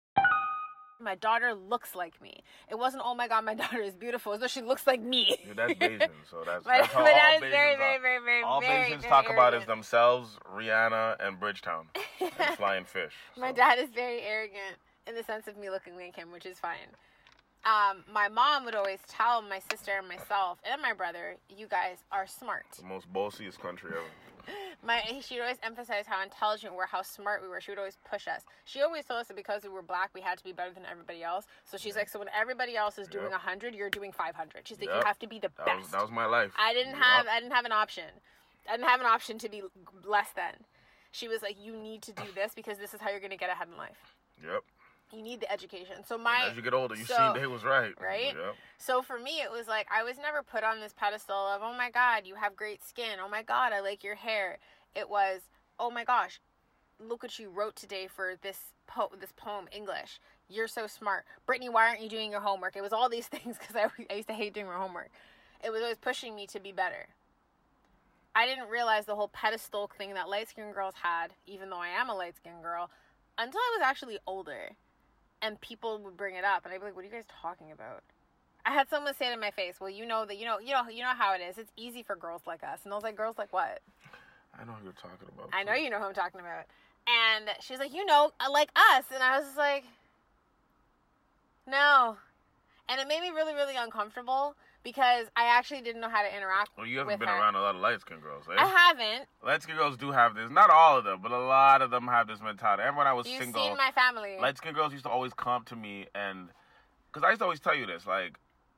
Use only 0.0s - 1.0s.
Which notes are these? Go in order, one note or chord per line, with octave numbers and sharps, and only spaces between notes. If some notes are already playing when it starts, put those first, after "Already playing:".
G5
F#6
D#6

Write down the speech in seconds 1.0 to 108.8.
My daughter looks like me." It wasn't, "Oh my God, my daughter is beautiful." It's that she looks like me. Yeah, that's Bajan, so that's, My- that's how my all dad is Bajans very, very, very, very, all very, very talk about is themselves, Rihanna, and Bridgetown, and flying fish. My dad is very arrogant in the sense of me looking like him, which is fine. Um, my mom would always tell my sister and myself and my brother, "You guys are smart." the most bossiest country ever. My she would always emphasize how intelligent we were, how smart we were. She would always push us. She always told us that because we were black, we had to be better than everybody else. So she's like, so when everybody else is doing Yep. a hundred, you're doing five hundred. She's like, Yep. you have to be the That best. was that was my life. I didn't Yup. have I didn't have an option. I didn't have an option to be less than. She was like, you need to do this because this is how you're gonna get ahead in life. Yep. You need the education. So my As you get older, you so- see they was right. right? Yep. So for me, it was like I was never put on this pedestal of, oh my God, you have great skin. Oh my God, I like your hair. It was, oh my gosh, look what you wrote today for this po- this poem English. You're so smart, Brittany. Why aren't you doing your homework? It was all these things because I, I used to hate doing my homework. It was always pushing me to be better. I didn't realize the whole pedestal thing that light skinned girls had, even though I am a light skinned girl, until I was actually older and people would bring it up and I'd be like, What are you guys talking about? I had someone say it in my face, Well, you know that you know you know you know how it is. It's easy for girls like us. And I was like, Girls like what? I know who you're talking about. I know you know who I'm talking about. And she's like, You know, uh, like us and I was just like No. And it made me really, really uncomfortable because I actually didn't know how to interact Well, you haven't been her. around a lot of light skinned girls, eh? I haven't. Light skinned girls do have this. Not all of them, but a lot of them have this mentality. And when I was You've single, seen my family. light skinned girls used to always come to me and because I used to always tell you this, like